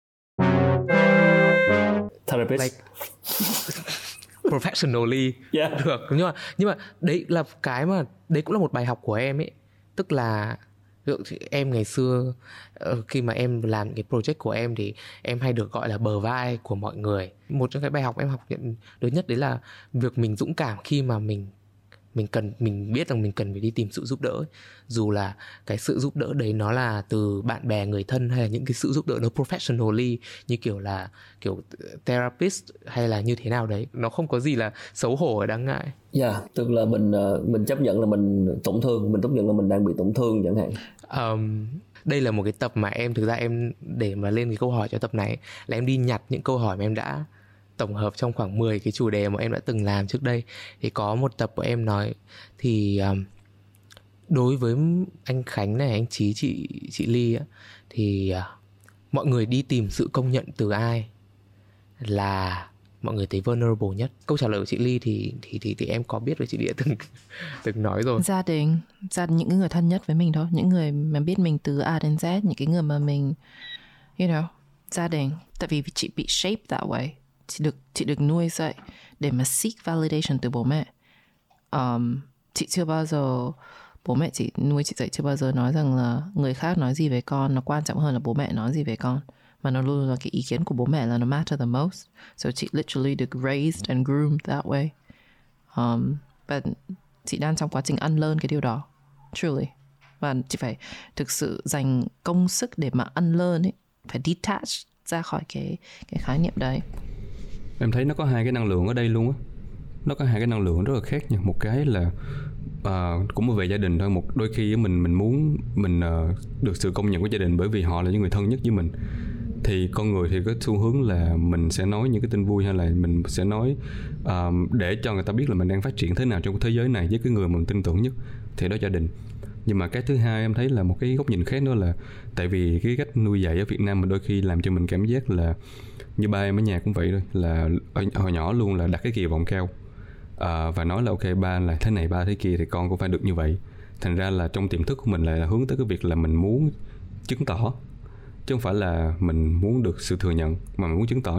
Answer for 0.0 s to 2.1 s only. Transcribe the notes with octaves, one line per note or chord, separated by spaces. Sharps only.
F#2 C3 F#3
E3 G3 C5
G2 G#3